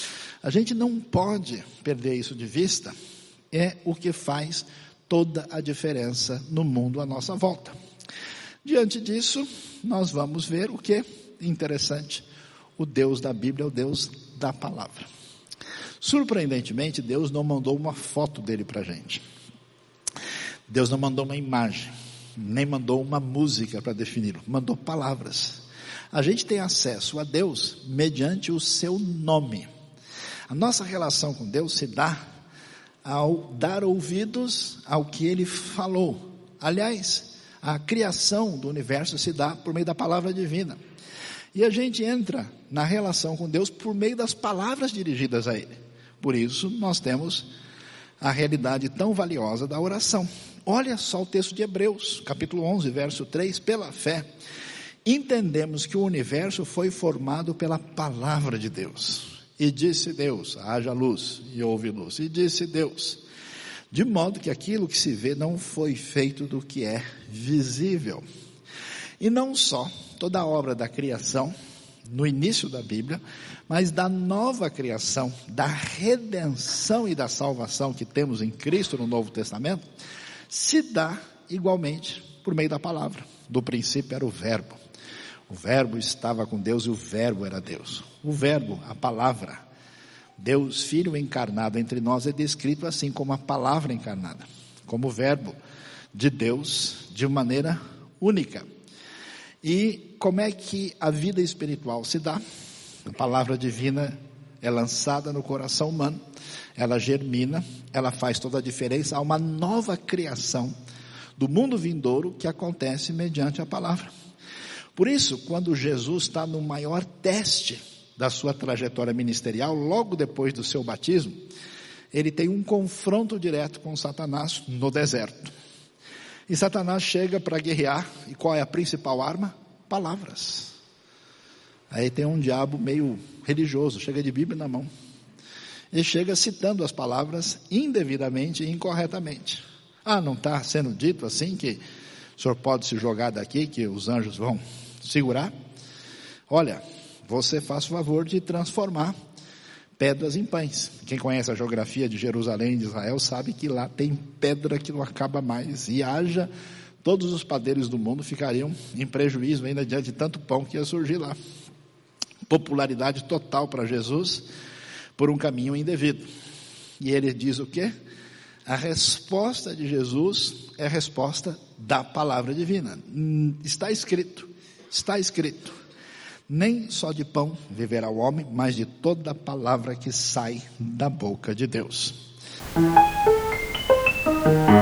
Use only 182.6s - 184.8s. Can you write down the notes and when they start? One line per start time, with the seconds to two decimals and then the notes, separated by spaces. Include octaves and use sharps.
182.76 E3
182.96 G#5
183.26 A4
183.52 C7
183.75 F#7
183.90 C5
184.06 E7
184.26 D#4
184.46 D#3
184.68 G#2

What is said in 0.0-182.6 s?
A gente não pode perder isso de vista, é o que faz toda a diferença no mundo à nossa volta. Diante disso, nós vamos ver o que? interessante, o Deus da Bíblia é o Deus da palavra. Surpreendentemente, Deus não mandou uma foto dele para a gente. Deus não mandou uma imagem, nem mandou uma música para defini-lo, mandou palavras. A gente tem acesso a Deus mediante o seu nome. A nossa relação com Deus se dá ao dar ouvidos ao que ele falou. Aliás, a criação do universo se dá por meio da palavra divina. E a gente entra na relação com Deus por meio das palavras dirigidas a Ele. Por isso, nós temos a realidade tão valiosa da oração. Olha só o texto de Hebreus, capítulo 11, verso 3. Pela fé, entendemos que o universo foi formado pela palavra de Deus. E disse Deus: haja luz, e houve luz. E disse Deus: de modo que aquilo que se vê não foi feito do que é visível. E não só toda a obra da criação, no início da Bíblia, mas da nova criação, da redenção e da salvação que temos em Cristo no Novo Testamento, se dá igualmente por meio da palavra. Do princípio era o Verbo. O Verbo estava com Deus e o Verbo era Deus. O Verbo, a palavra, Deus Filho encarnado entre nós é descrito assim como a palavra encarnada, como o Verbo de Deus de maneira única. E como é que a vida espiritual se dá? A palavra divina é lançada no coração humano, ela germina, ela faz toda a diferença, há uma nova criação do mundo vindouro que acontece mediante a palavra. Por isso, quando Jesus está no maior teste da sua trajetória ministerial, logo depois do seu batismo, ele tem um confronto direto com Satanás no deserto. E Satanás chega para guerrear, e qual é a principal arma? Palavras. Aí tem um diabo meio religioso, chega de Bíblia na mão. E chega citando as palavras indevidamente e incorretamente. Ah, não está sendo dito assim que o senhor pode se jogar daqui, que os anjos vão segurar? Olha, você faz o favor de transformar pedras em pães. Quem conhece a geografia de Jerusalém e de Israel sabe que lá tem pedra que não acaba mais. E haja, todos os padeiros do mundo ficariam em prejuízo ainda diante de tanto pão que ia surgir lá. Popularidade total para Jesus por um caminho indevido. E ele diz o quê? A resposta de Jesus é a resposta da palavra divina. Está escrito, está escrito. Nem só de pão viverá o homem, mas de toda a palavra que sai da boca de Deus.